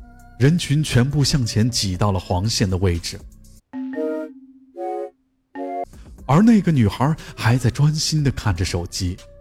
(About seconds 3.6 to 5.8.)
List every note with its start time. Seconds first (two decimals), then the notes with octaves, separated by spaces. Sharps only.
3.73 C4
3.93 C#4 D#4 A#4 D#5
4.74 F4 G#4 C#5 F#5
5.55 C#4 F#4 A#4 C#5 F5